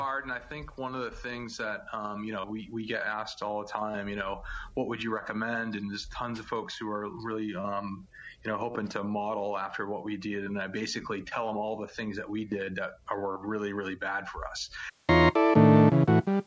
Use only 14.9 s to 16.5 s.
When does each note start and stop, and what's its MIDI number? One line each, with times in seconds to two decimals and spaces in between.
15.09 15.29 40
15.09 15.29 63
15.09 15.29 65
15.09 15.29 73
15.09 15.29 82
15.09 15.29 84
15.35 15.54 64
15.35 15.54 69
15.35 15.54 74
15.55 15.89 45
15.55 15.89 51
15.55 15.89 57
15.55 15.89 62
15.92 16.03 49
15.92 16.03 52
16.08 16.19 45
16.08 16.19 52
16.08 16.19 66
16.27 16.39 55